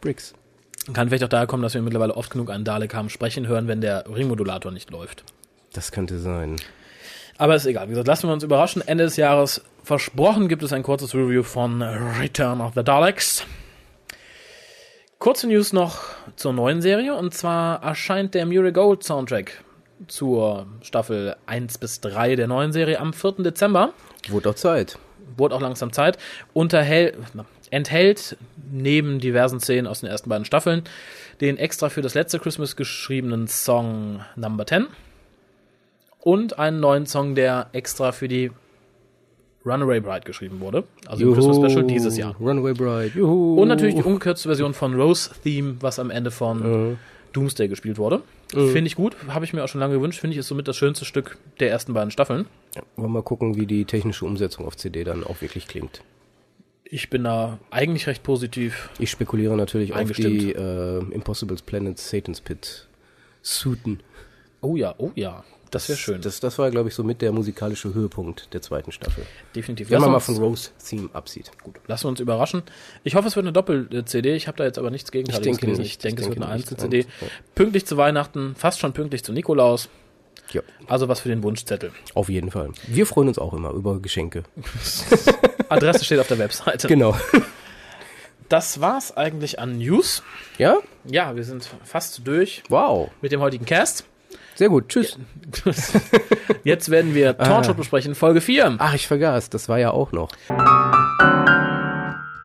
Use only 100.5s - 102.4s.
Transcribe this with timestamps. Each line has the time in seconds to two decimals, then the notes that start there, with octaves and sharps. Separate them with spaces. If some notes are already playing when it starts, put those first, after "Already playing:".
Already playing: C2 B2 G3
100.59 E6
100.66 C#6 D#6
100.93 D6 E6
101.19 D#2 D3 F#3 A3 C4 E6 F#6
101.47 F6 G6